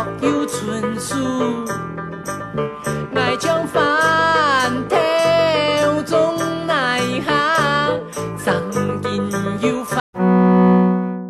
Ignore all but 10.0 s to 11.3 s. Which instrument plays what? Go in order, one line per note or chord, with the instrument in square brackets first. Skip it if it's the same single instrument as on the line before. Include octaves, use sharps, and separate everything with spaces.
[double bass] F#3 B3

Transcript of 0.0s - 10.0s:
又春树，爱将饭